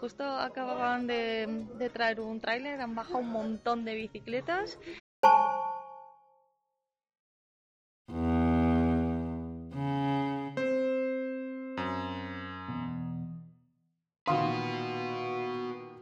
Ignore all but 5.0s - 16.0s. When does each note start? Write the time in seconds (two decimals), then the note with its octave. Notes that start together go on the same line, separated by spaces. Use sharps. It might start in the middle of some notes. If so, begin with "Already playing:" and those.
5.23 C5 G#5 A5 C#6
8.12 E2
9.74 C#3
10.57 C4 C5
11.77 F#2
12.68 E2 G#2 B2
14.28 A#2 D#3 F#4 B4 F5 C6 D#6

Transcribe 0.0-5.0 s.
justo acababan de, traer un tráiler, han bajado un montón de bicicletas